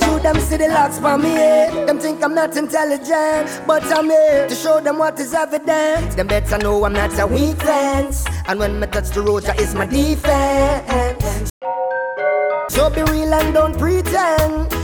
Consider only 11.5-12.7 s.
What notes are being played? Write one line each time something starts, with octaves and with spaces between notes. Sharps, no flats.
C5 F#5 A#5
G6
G#4 C#5 D5 F#5 F#6 C7
E5 A#5 D#6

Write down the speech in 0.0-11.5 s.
Through them see the locks for me. eh? Them think I'm not intelligent, but I'm here to show them what is evident. Them better know I'm not a weak fence. And when me touch the road, that is my defense.